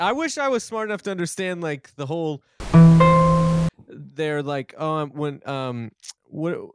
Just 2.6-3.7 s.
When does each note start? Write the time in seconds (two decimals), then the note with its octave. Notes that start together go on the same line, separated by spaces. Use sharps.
2.74 E3
3.00 C5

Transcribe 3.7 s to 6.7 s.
They're like, um, when um, what